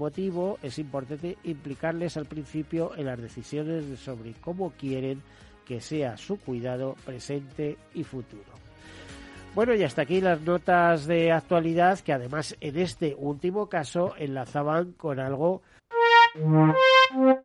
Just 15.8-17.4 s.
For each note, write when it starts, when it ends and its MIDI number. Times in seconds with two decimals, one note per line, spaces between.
15.93 16.24 70
16.37 16.70 51
16.71 17.04 72
17.12 17.31 60